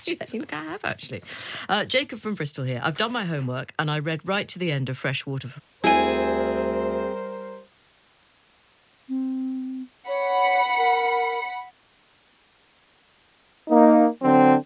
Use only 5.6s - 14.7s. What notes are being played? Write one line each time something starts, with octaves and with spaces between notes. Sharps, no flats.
D2 G3 C4 E4 G#4 A#4 C5 G#5
C4
C#5 F#5 B5 C#7
A#4
A#3 D#4
D3 F#3 C4